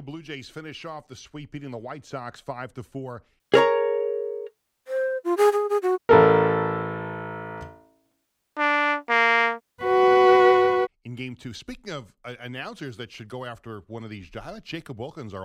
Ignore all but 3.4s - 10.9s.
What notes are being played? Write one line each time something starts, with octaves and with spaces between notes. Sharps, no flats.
G#4 A#4 C#5 A#5
C5
F4
G#4
G#4
G#4
F#4
A1 A4 A#4
D4
A#3
F#4 B4